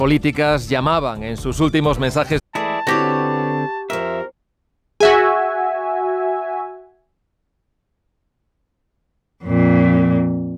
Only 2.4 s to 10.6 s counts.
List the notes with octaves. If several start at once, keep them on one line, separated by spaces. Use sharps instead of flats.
E3 G#3 A3 E4 G#4 D5 A5
D3 B3 C4 E4 F#4 G4 C#5
F2 F3 A#4 E5
F#4 G#4 E5 G#5
F2 A#2